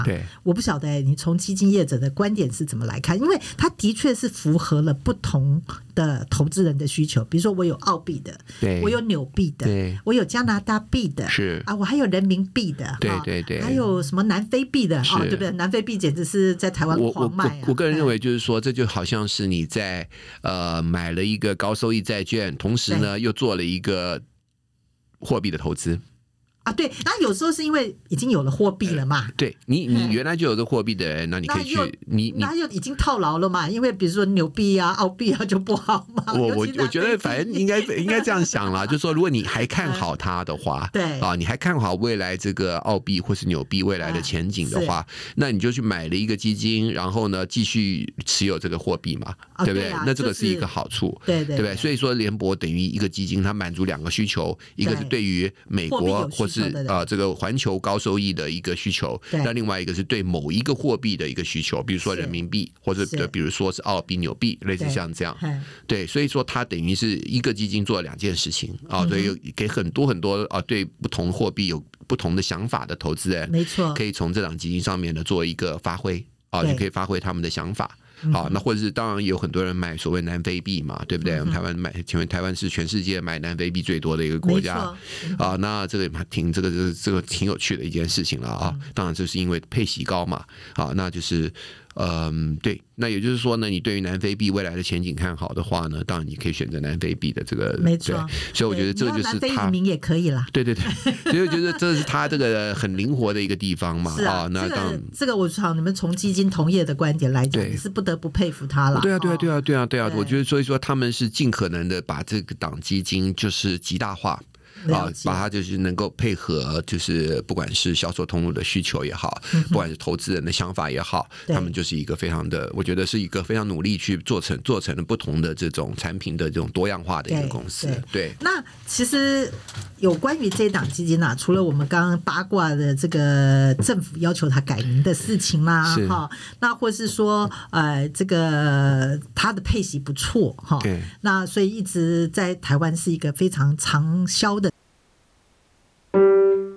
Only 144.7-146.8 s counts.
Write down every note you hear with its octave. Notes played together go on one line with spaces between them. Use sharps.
G3